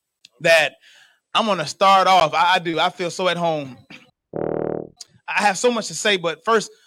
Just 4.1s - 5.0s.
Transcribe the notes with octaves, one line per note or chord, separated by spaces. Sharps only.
D#1